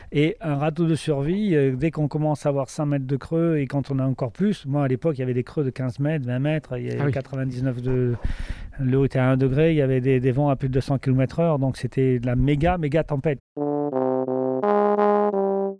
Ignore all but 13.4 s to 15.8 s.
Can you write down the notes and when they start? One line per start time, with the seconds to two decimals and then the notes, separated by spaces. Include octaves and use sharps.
13.57 D3
13.92 C3
14.27 C3
14.62 G#3
14.97 G#3
15.32 G3